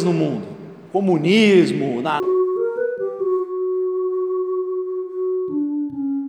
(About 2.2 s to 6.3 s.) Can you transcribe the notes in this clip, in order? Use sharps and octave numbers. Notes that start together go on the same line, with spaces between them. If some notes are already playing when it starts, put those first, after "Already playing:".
Already playing: F#4
A#4
B4
G4
F#4
F#4
F#4
D4
C#4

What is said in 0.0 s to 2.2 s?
no mundo? Comunismo, na,